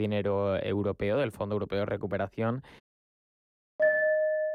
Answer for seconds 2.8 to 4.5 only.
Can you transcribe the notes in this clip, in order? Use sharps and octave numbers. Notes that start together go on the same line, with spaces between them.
D#5 A6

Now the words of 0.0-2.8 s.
dinero europeo, del Fondo Europeo de Recuperación.